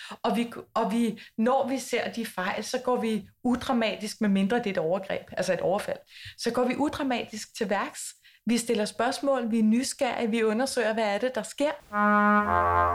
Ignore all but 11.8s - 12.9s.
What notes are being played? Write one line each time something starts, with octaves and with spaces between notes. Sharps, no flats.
G#3
F2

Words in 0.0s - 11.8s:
og, vi, og vi, når vi ser de fejl, så går vi udramatisk, med mindre det er et overgreb, altså et overfald, så går vi udramatisk til værks, vi stiller spørgsmål, vi er nysgerrige, vi undersøger, hvad er det, der sker,